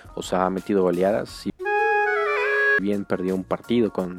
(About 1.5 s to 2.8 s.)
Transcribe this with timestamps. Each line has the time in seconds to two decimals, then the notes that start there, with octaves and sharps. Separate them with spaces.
1.60 F#4
1.65 G#4 G#5
1.79 A4
1.92 G#4
2.06 F#5
2.16 E5
2.27 D5
2.37 B4
2.46 C#5